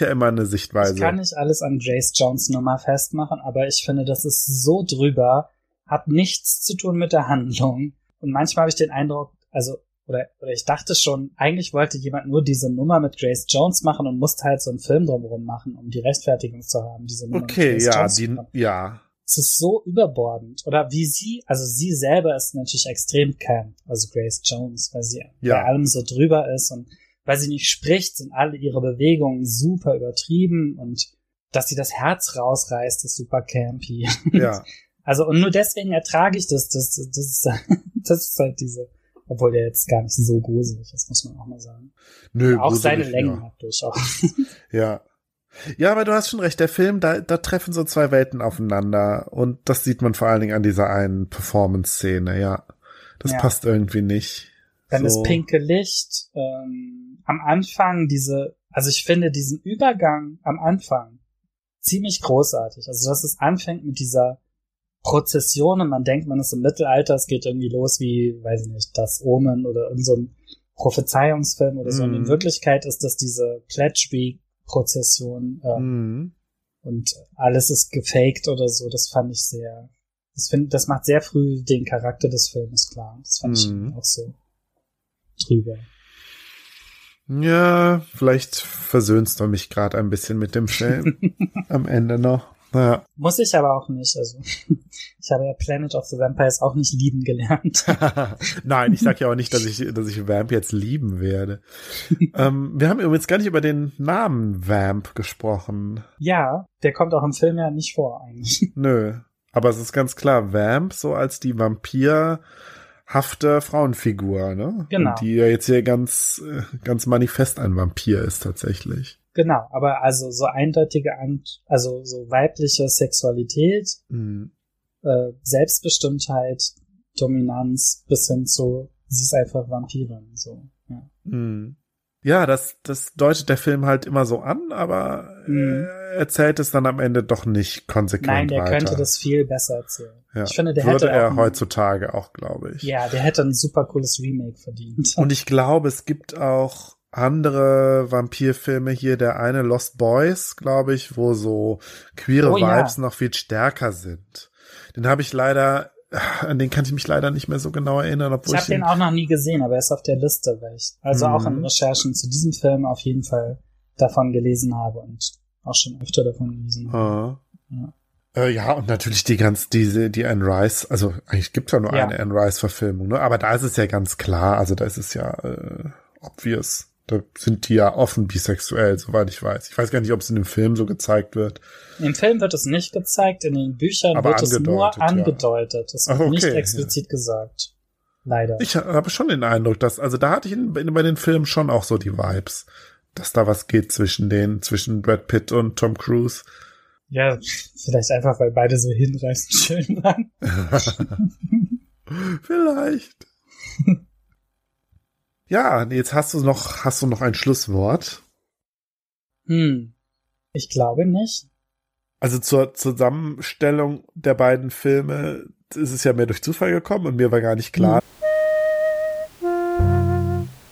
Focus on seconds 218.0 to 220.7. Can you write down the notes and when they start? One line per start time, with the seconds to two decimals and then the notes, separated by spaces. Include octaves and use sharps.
218.22 D#5
219.42 F4
219.79 F#2 C3